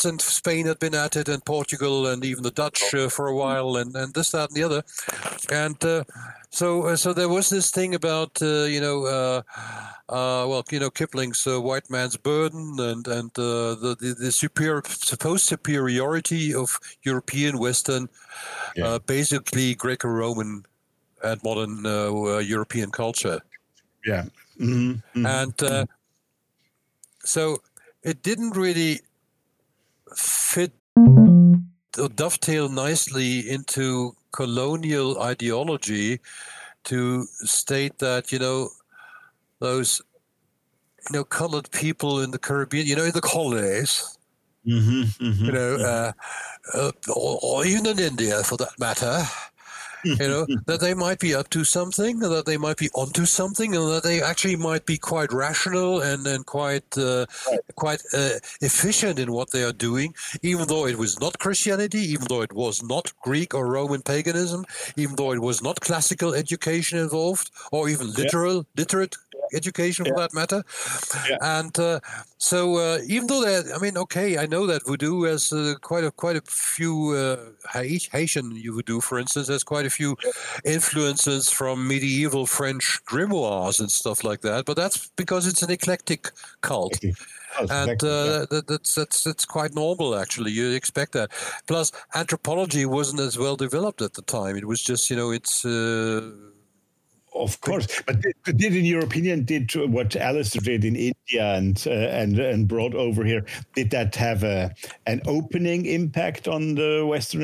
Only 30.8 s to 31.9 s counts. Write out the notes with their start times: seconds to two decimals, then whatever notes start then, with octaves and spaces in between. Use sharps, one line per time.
30.97 A#3
31.07 C3
31.17 A3
31.27 F3